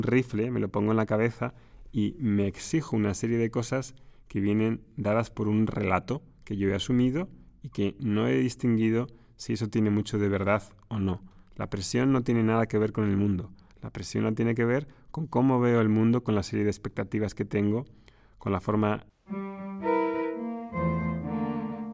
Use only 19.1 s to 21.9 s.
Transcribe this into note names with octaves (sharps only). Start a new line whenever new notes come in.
G3
E4 A#4 B4
A#3
E2 F3 A3 C5
D3 A3 A#3